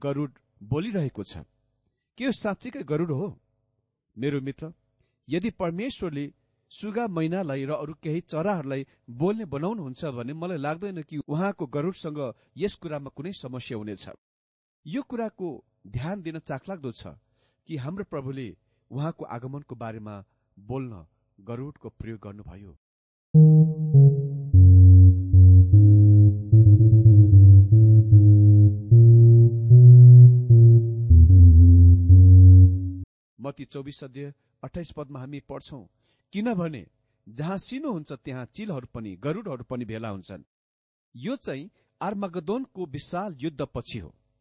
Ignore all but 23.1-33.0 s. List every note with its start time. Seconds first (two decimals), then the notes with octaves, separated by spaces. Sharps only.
23.34 D#3
23.94 C#3
24.53 F#2
25.33 F#2
25.72 G#2
26.52 A2
26.66 G#2
26.79 A2
26.92 A2
27.05 A2
27.12 G#2
27.32 G2
27.72 A2
28.12 G#2
28.91 A#2
29.70 B2
30.50 A#2
31.10 E2
31.29 F#2
31.39 F2
31.49 E2
31.59 F2
32.09 F#2